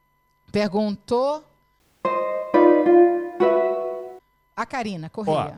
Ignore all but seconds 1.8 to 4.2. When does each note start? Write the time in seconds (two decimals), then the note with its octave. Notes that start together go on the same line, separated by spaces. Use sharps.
2.05 C5 D#5
2.54 D#4 F4 B4 D5
2.86 F4
3.40 F#4 B4 E5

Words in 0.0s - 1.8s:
Perguntou